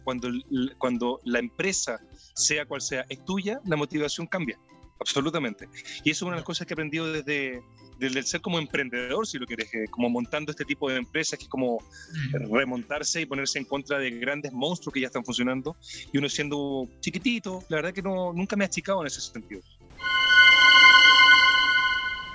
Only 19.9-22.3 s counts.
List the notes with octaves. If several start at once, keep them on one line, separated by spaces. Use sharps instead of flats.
C6 F#6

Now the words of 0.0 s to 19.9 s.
Cuando, cuando la empresa, sea cual sea, es tuya, la motivación cambia, absolutamente. Y eso es una de las cosas que he aprendido desde, del ser como emprendedor, si lo quieres, eh, como montando este tipo de empresas, que es como remontarse y ponerse en contra de grandes monstruos que ya están funcionando, y uno siendo chiquitito, la verdad que no, nunca me ha achicado en ese sentido.